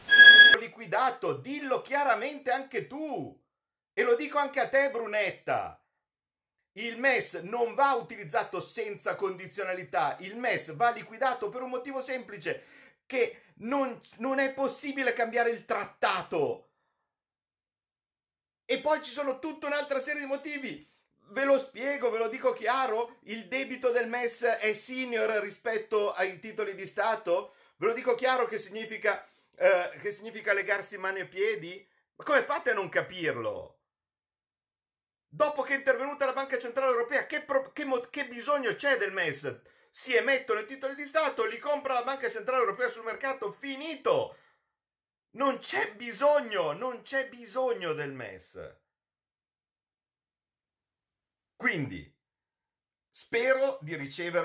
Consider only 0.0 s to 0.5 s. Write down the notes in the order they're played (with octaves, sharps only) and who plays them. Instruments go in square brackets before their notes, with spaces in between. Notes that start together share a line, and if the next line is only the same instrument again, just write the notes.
[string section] G#6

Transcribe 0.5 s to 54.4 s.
liquidato, dillo chiaramente anche tu. E lo dico anche a te, Brunetta. Il MES non va utilizzato senza condizionalità, il MES va liquidato per un motivo semplice, che non, non è possibile cambiare il trattato. E poi ci sono tutta un'altra serie di motivi. Ve lo spiego, ve lo dico chiaro, il debito del MES è senior rispetto ai titoli di Stato? Ve lo dico chiaro che significa, eh, che significa legarsi mani e piedi? Ma come fate a non capirlo? Dopo che è intervenuta la Banca Centrale Europea, che, pro, che, che bisogno c'è del MES? Si emettono i titoli di Stato, li compra la Banca Centrale Europea sul mercato, finito! Non c'è bisogno, non c'è bisogno del MES. Quindi, spero di ricevere